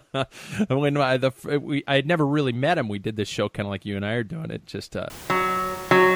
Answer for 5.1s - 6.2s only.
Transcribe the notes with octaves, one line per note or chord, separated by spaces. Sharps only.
F#3
F#3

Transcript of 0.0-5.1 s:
when I, the, we, I had never really met him. We did this show kind of like you and I are doing it, just uh,